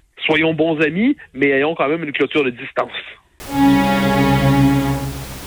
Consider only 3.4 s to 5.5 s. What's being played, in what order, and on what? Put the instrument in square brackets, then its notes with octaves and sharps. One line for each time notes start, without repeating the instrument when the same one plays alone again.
[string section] C2 C#3 C#4